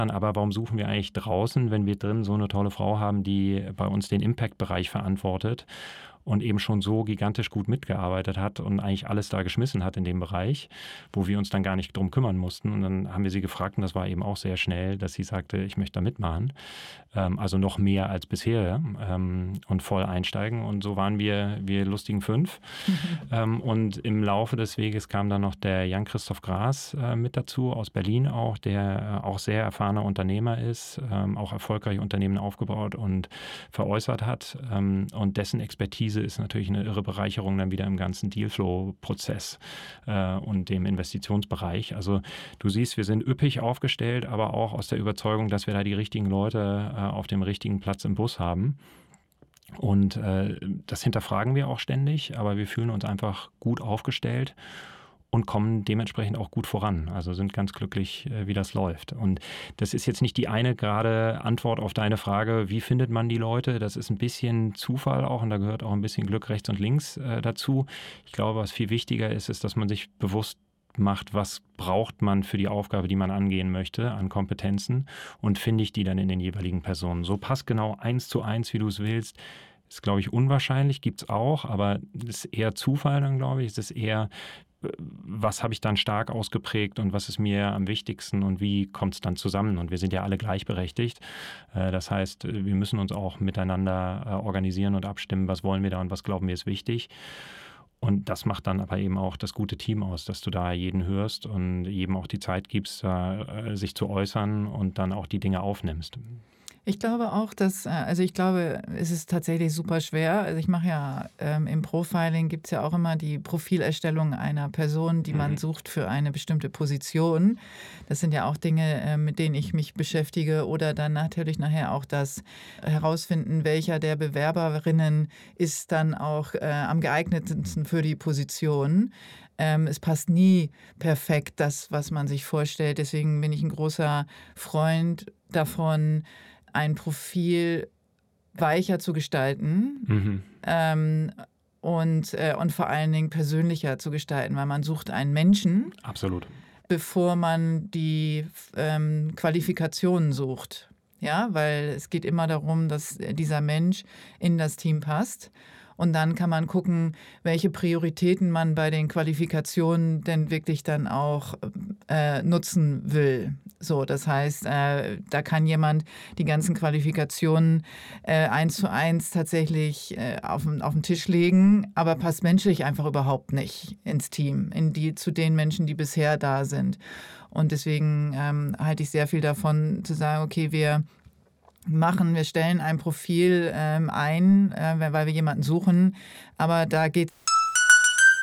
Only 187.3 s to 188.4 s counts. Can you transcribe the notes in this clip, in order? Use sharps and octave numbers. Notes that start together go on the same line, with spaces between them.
E6
F#6
F#6
F#6
G6